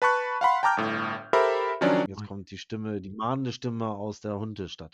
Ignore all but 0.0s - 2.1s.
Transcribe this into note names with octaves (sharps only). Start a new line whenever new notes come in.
B4 A5 B5 C#6 F#6
F5 F#5 B5 C6
G5 A5 A#5 D6 F6 G6
G1 A2
G4 A4 A#4 C5 E5 B5
D#3 F3 F#3 C#4 D4 D5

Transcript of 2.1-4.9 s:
Jetzt Mike. kommt die Stimme, die mahnende Stimme aus der Hundestadt.